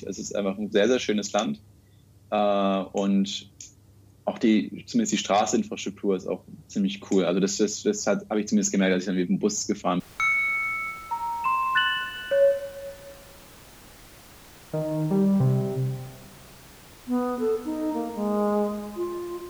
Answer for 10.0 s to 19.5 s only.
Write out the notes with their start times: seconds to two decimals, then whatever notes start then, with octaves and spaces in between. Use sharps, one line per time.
10.20 E6 C#7
11.11 A#5
11.44 C6 E7
11.75 F#6 A6 E7 F#7
12.31 C#5
14.73 D#3
15.11 G3
15.40 C3
17.08 B3
17.40 A4
17.65 D#4
17.94 A#3
18.15 G#3
18.96 F4